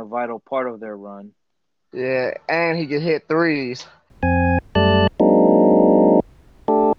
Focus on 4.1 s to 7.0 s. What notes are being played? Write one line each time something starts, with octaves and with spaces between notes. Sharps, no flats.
F2 C4 G#5
F#2 G3 A3 D5 A5 F#6
F#3 G#3 A#3 C4 D4 D#4
A3 D4 G4 A4